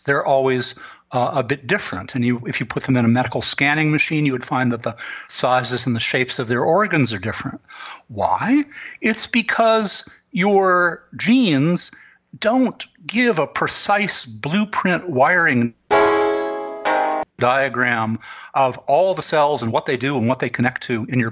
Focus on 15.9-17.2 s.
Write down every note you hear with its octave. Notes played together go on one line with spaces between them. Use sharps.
B2 G#3 C#4 E4 G#4
C3 D#3 G#3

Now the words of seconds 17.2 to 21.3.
diagram of all the cells and what they do and what they connect to in your